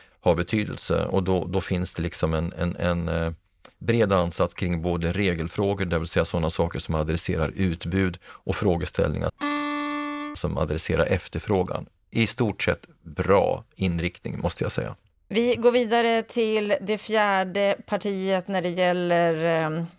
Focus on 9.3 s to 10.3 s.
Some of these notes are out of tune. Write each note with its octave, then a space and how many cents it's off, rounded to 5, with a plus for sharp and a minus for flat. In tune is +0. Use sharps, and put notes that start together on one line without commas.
D4 +0 C#6 +10